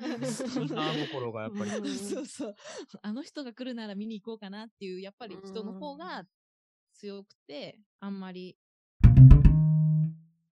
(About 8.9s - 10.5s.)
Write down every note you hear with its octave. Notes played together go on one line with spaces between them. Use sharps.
A#2
C3
D3
D#3